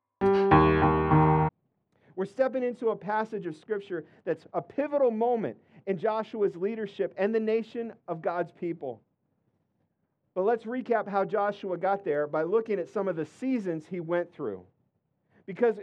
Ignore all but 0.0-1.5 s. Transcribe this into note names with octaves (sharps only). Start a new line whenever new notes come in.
G3
D#2
D#2
D#3